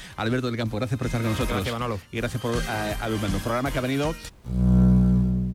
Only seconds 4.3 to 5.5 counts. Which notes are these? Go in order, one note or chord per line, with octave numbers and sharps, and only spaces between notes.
B1